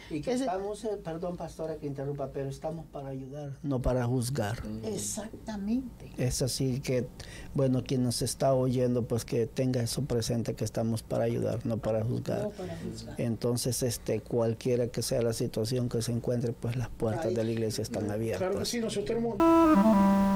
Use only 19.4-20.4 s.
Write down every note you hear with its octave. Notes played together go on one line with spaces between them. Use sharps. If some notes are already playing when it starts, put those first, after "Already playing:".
Already playing: E4
D#4
G3
A3
G3